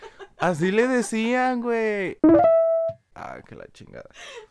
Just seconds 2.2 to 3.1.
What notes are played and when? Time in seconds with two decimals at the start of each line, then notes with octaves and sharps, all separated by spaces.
2.24 D#4
2.29 E4
2.34 D5
2.39 F5
2.44 E5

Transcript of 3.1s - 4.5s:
Ah, que la chingada.